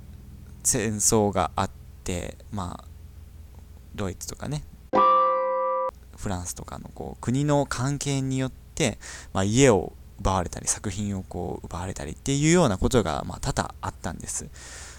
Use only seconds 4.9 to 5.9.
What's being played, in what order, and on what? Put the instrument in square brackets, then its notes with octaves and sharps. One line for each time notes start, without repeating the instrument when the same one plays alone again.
[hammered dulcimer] C5 B5 D6